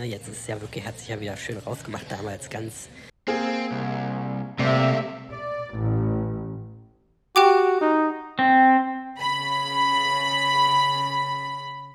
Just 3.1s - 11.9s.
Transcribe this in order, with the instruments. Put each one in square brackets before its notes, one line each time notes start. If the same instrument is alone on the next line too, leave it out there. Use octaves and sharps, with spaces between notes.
[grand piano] A#3 G#4 A#4 [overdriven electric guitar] C4
[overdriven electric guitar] C2
[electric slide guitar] C3 [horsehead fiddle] G3 E5 [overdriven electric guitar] A3 A#3 [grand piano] D5 C7
[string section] D5
A1
[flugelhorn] F#4 [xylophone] G4 G5 D6
[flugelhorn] D#4
[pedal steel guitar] C4
[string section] C#3 B5